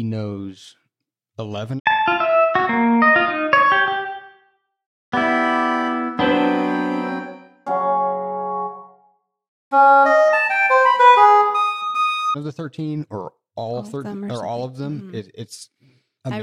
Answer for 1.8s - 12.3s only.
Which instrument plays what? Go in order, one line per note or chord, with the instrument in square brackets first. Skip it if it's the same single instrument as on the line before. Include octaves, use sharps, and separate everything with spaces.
[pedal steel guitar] A5
F4
E5
F#4
A#3
D#5
F4
D#4
C#5
G4
G4
[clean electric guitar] B3 E4 [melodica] G4 D5 B5
[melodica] F#3 G5 [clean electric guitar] B3 C4 [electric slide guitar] D4 B4 C5
[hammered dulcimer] C#3 F#3 C#4
[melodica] C#4
D#5
A5
G5
C5
B5
B4
G#4
D#6
D#6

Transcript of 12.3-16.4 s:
of the 13 or all, All of 13 or or, all of them. Mhm. It, it's amazing.